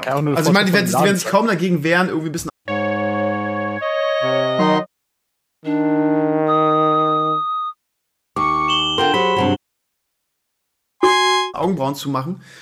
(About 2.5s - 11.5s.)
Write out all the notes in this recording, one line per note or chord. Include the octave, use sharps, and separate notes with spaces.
G#2 C#5
D#5
C3
D#3 F#3 D#4 C6
D#3 D4
D#6
D#2 C#6 D6
E7 F#7 G7
D3 F4 A#4 G5 C6
F#3 G4 G#4 C5 B5
G2 C3 F#3
F#4 G#5 C6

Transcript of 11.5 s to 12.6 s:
Augenbrauen zu machen.